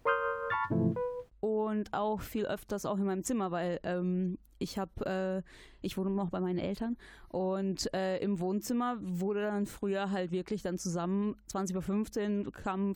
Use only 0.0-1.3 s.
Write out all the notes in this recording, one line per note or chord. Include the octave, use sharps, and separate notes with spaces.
A#4 C#5 C6 D#6 F6 G6
A5 B5 C#6 F6 A6
G#2 C3 E3 F3 A3 E4
B4